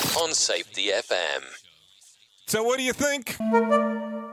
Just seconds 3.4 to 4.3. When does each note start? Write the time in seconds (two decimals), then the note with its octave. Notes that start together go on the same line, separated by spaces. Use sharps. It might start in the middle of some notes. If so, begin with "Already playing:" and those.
Already playing: A3
3.53 A#4
3.71 D5